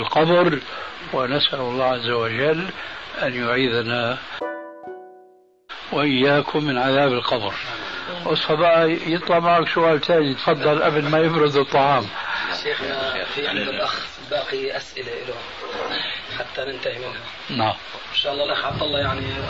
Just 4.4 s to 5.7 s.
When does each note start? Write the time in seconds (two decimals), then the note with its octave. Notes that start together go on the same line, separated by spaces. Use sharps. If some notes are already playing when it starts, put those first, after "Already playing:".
4.41 E4 B4 D5 F#5 B5
4.83 F#4 F#5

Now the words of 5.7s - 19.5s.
وإياكم من عذاب القبر. اصحى بقى يطلع معك سؤال ثاني تفضل قبل ما يبرز الطعام. شيخنا في عند الأخ باقي أسئلة له حتى ننتهي منها. نعم. إن شاء الله الأخ عبد الله يعني